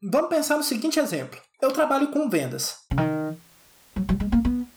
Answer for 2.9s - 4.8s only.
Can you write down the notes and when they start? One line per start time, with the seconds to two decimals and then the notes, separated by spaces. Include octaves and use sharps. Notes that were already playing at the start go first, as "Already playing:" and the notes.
2.91 C#3
2.98 D#3
3.96 F#3
4.09 F#3
4.20 G#3
4.32 A#3
4.45 B3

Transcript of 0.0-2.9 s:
Vamos pensar no seguinte exemplo. Eu trabalho com vendas.